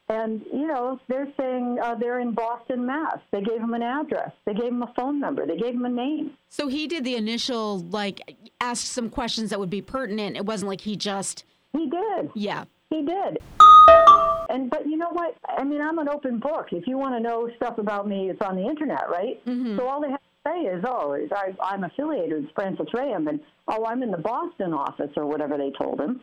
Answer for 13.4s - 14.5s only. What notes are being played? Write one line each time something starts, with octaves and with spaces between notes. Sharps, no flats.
D#6
E5
D6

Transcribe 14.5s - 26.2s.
And but you know what? I mean, I'm an open book. If you want to know stuff about me, it's on the internet, right? So all they have say is, "Oh, is I, I'm affiliated with Francis Rayam," and "Oh, I'm in the Boston office," or whatever they told him.